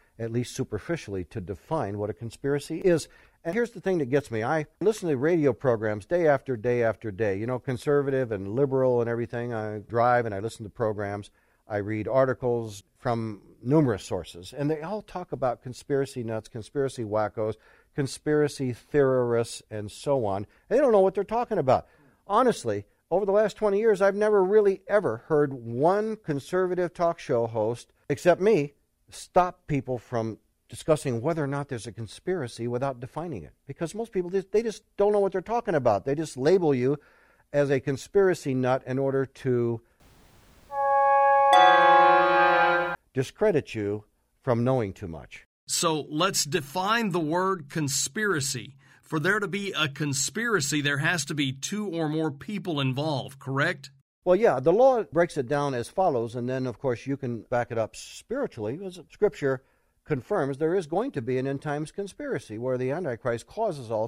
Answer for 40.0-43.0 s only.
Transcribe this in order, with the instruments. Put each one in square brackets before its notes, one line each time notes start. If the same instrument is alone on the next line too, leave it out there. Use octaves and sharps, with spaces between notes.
[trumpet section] C#5 G#5
[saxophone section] E3 F3 [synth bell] F#5